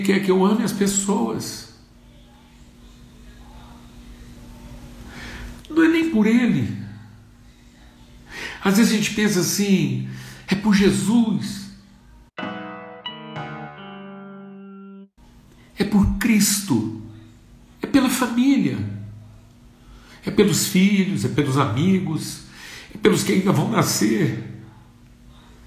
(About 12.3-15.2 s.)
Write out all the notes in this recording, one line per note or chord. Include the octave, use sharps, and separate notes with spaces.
B1 G#2 B4 E5 F#5
D#3 A3 B5
D2
G3